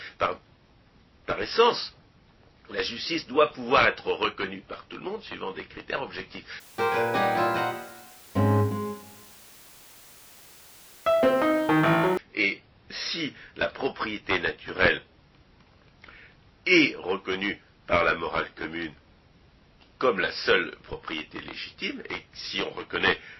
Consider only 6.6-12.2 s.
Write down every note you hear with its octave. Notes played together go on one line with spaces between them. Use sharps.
G4 A#4 C5
A#2 B4 G#5
G3 D#4 G4 D#5 F#5 G#5
E4 F4 E5
C5 D#5 F#5 A#5
G#2 G#3 C4 C#4
G#3
E5
C4
D#4
D#3
A1
F#3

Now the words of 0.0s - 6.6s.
Par, essence, la justice doit pouvoir être reconnue par tout le monde suivant des critères objectifs.